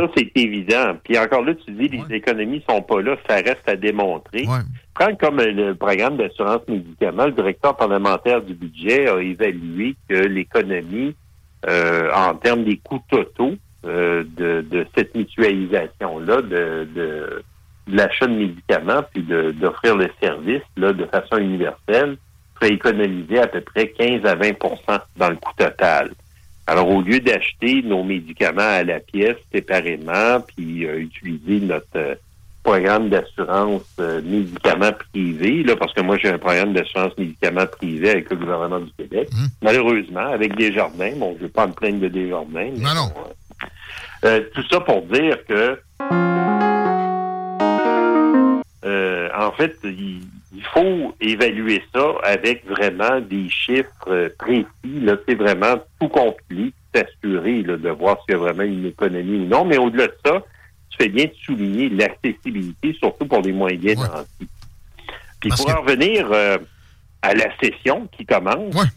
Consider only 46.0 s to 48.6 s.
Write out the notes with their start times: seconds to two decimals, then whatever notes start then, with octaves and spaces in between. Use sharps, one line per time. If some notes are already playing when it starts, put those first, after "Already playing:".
Already playing: C4 C#4
46.11 F3 F4
46.36 F#4
46.48 G#3
46.61 G#4
46.85 F#3 F#4
47.60 G#3 D#4
47.78 F#4
47.85 A#3
47.97 F4
48.15 D#4
48.34 C4